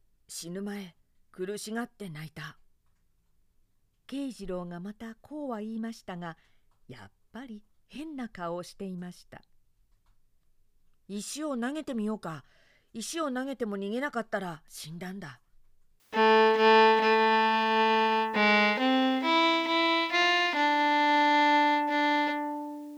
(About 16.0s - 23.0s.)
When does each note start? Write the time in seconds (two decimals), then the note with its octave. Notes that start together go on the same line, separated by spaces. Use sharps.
16.13 A3
16.57 A3
17.01 A3
18.34 G#3
18.79 C4
19.23 E4
19.68 E4
20.12 F4
20.56 D4
21.88 D4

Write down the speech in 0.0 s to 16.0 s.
死ぬ前苦しがって泣いた慶次郎がまたこうは言いましたがやっぱり変な顔をしていました石を投げてみようか石を投げても逃げなかったら死んだんだ。